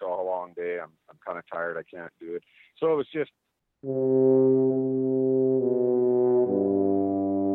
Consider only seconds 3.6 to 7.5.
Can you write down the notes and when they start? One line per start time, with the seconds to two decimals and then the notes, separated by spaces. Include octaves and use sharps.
3.85 C3
4.72 C3
5.60 B2
6.47 G2